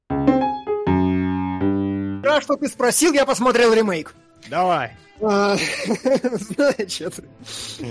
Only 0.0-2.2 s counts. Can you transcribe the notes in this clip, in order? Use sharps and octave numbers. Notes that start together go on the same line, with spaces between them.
C#2
C4
G#5
G#4
F#2
G2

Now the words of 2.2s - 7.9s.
рад, что ты спросил, я посмотрел ремейк. Давай. А, Значит,